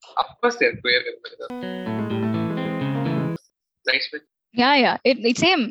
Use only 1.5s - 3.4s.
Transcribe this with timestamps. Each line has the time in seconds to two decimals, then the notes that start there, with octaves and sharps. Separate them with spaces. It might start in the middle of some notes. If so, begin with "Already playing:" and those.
Already playing: B3
1.63 F#3
1.86 A2 A3
1.99 G#3
2.10 A2 G3
2.23 A3
2.34 E3 A3
2.50 G#3
2.57 C4
2.65 G#3
2.81 C#3
2.95 A#3
3.05 E3 A3
3.17 G#3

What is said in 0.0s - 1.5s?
of course, they're queer.